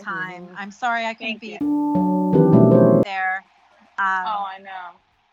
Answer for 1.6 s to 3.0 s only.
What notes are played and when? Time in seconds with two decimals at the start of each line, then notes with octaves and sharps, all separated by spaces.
1.61 D4
1.95 F#3
2.33 D#3 E3 F#3 C4 G4 B4
2.52 B2 F3 G3 A3 C#4 E4
2.71 C5 C#5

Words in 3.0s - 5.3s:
there. Um, oh, I know.